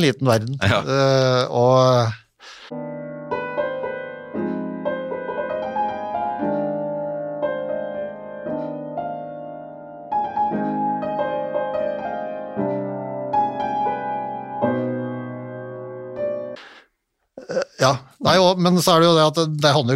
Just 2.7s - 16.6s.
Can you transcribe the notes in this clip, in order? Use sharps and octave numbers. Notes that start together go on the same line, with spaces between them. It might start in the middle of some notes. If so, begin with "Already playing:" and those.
Already playing: D#3 B3 D4
B4
C5
B4
F3 G#3 C4 D#4
C5
B4
B4
C5
D#5
G5
G#5
G5
F5
D#3 G#3 D4
C5
D#5
D5
D#3 B3 D4 D#5
F5
G#5
G5
G#5
D#3 G#3 C4 D#4
D#5
C5
D5
C5
D#5
D5
G5
F5
C3 G3 D4
G#5
G5
B4
B2 B3 D#4 C5
D5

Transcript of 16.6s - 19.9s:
uh, Ja. Nei, og, men så er det jo det at det, det handler